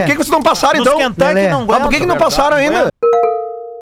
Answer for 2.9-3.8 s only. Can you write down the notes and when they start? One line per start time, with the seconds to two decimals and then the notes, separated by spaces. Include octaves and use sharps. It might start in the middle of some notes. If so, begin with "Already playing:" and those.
3.03 A#4
3.13 F5
3.23 A4